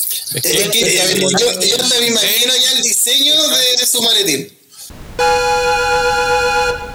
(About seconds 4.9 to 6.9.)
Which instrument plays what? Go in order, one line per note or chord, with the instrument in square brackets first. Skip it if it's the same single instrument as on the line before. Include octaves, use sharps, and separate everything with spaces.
[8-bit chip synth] B4 G#5 F6